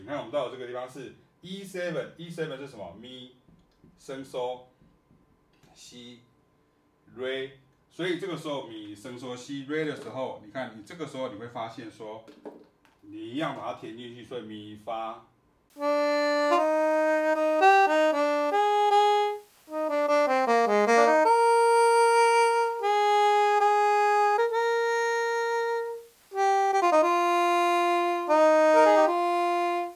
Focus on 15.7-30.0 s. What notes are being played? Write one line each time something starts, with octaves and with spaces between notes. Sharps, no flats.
D4
F4
D#4
D#4
G4
D#4
D4
G#4
G#4
D#4
D4
D4
C4
A#3
G#3
A#3
D4
D#4
A#4
G#4
G#4
A#4
A#4
G4
G4
F4
D#4
F4
D#4
A#4
G#4
G4
F4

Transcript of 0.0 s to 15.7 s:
你看，我们到了这个地方是 E seven，E seven 是什么？咪升嗦西瑞。所以这个时候咪升嗦西瑞的时候，你看你这个时候你会发现说，你一样把它填进去，所以咪发。